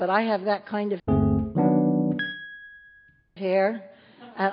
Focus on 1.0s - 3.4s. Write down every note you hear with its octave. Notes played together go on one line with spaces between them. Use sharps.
G1 D#2 A3 C4 G#4
D#3 F#3 B3 D4
G#6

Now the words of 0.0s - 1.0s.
but I have that kind of